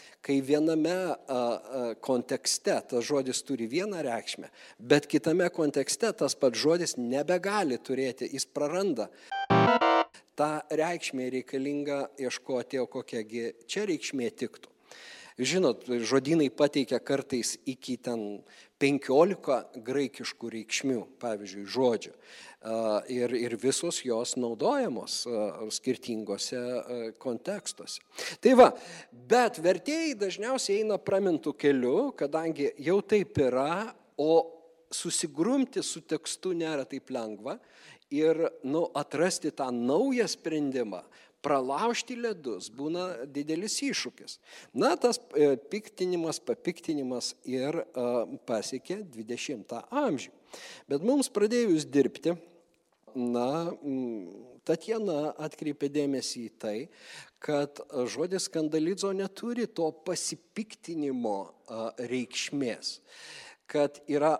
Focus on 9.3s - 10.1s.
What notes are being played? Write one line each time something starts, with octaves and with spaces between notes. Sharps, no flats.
G5
A#2 E3 G3 C#4 G4
A#3 B3 B4 E5 F5
E4 A#4 C5 D5 F5 F#5